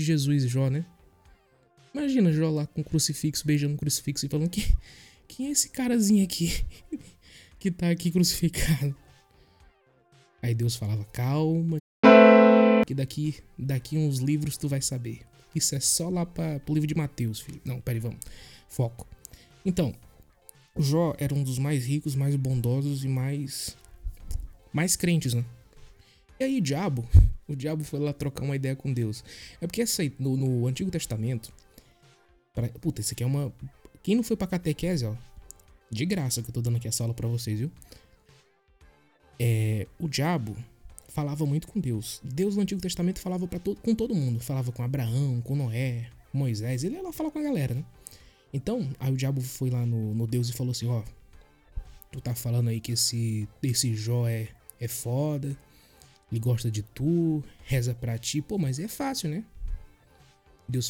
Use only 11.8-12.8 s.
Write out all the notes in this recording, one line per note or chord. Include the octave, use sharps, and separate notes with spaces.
A3 C4 B4 E5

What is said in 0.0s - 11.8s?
de Jesus e Jó, né? Imagina Jó lá com o crucifixo, beijando o crucifixo e falando que quem é esse carazinho aqui que tá aqui crucificado? Aí Deus falava: "Calma,